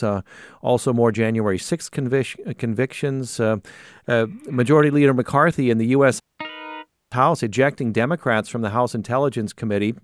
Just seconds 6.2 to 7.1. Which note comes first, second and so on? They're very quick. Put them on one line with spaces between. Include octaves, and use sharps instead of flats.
D#4 A#4 B4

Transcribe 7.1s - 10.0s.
House ejecting Democrats from the House Intelligence Committee.